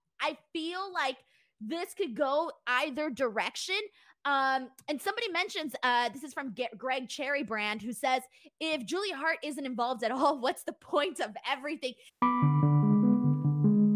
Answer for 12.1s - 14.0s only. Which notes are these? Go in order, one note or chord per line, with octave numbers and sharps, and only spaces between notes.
B3 B5 D6
D3
D3
G#3
B3
D3
D3
G#3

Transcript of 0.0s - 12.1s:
I feel like this could go either direction. Um, and somebody mentions uh, this is from Greg Cherry Brand, who says, if Julia Hart isn't involved at all, what's the point of everything?